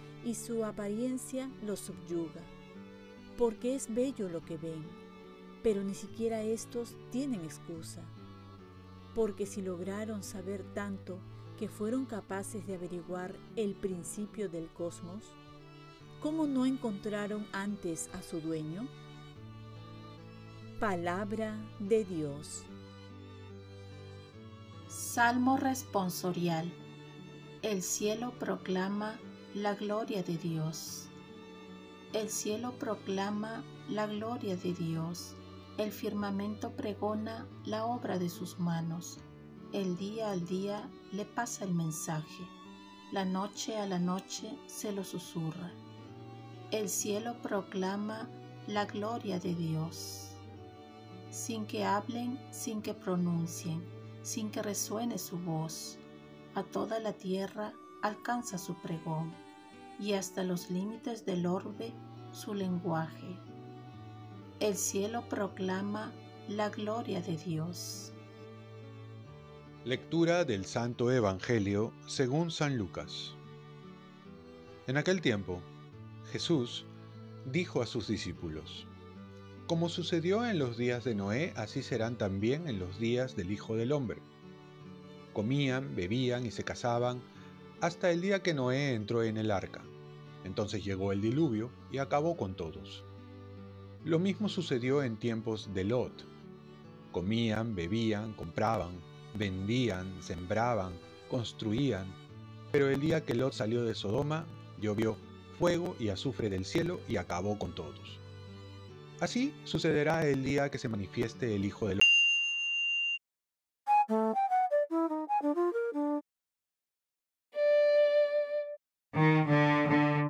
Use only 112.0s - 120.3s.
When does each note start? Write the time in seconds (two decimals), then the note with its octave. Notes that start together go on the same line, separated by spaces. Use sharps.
112.01 F7
113.87 G#5
114.09 A3
114.34 G5
114.50 F#5
114.71 D5
114.90 E4
115.09 D#4
115.28 G#5
115.42 D4
115.55 F4
115.73 A#4
115.93 D4
117.55 D5
119.16 D#3
119.48 D3
119.88 D3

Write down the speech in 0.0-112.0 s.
y su apariencia los subyuga, porque es bello lo que ven, pero ni siquiera estos tienen excusa porque si lograron saber tanto que fueron capaces de averiguar el principio del cosmos, ¿cómo no encontraron antes a su dueño? Palabra de Dios. Salmo responsorial. El cielo proclama la gloria de Dios. El cielo proclama la gloria de Dios el firmamento pregona la obra de sus manos. El día al día le pasa el mensaje. La noche a la noche se lo susurra. El cielo proclama la gloria de Dios. Sin que hablen, sin que pronuncien, sin que resuene su voz, a toda la tierra alcanza su pregón y hasta los límites del orbe su lenguaje el cielo proclama la gloria de Dios. Lectura del Santo Evangelio según San Lucas. En aquel tiempo, Jesús dijo a sus discípulos, Como sucedió en los días de Noé, así serán también en los días del Hijo del Hombre. Comían, bebían y se casaban hasta el día que Noé entró en el arca. Entonces llegó el diluvio y acabó con todos. Lo mismo sucedió en tiempos de Lot. Comían, bebían, compraban, vendían, sembraban, construían, pero el día que Lot salió de Sodoma, llovió fuego y azufre del cielo y acabó con todos. Así sucederá el día que se manifieste el Hijo del